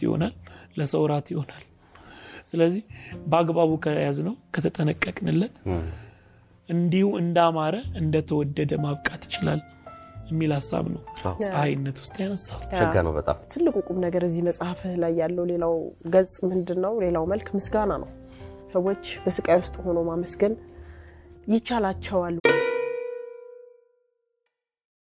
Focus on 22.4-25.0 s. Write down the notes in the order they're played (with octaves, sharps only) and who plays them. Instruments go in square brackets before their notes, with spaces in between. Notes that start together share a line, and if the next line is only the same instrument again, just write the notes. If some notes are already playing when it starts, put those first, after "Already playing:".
[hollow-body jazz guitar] A#4 B4